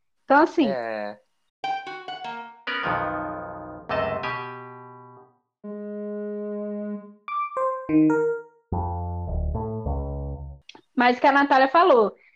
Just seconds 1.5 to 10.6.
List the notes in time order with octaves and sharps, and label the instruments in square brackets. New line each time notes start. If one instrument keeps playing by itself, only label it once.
[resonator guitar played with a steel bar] G5
F#4
F#5
A#3
[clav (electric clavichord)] B3 C#4 A#4 B4 D5
B1 F2 D#3 F3 B3
C#2 F#2 C3 A3 D#5 A5
B2 G4 G#5
[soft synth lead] G#3
[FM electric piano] D6
C5
D#3
A#4
[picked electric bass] F2
D1
A2
C#2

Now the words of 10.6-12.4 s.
Mas que a Natália falou,